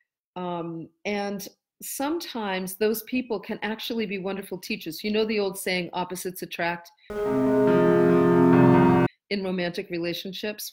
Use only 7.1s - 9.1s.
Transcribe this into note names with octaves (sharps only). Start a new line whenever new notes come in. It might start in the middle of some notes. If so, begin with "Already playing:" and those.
Already playing: G#3
C3
G#3
F3
C3
F3
C3
C2
C2